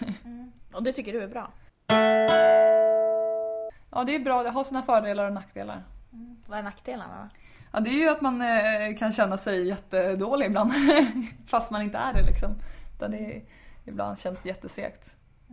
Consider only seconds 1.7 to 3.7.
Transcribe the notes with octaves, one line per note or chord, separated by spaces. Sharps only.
A3 E5 F#5
E4 F#5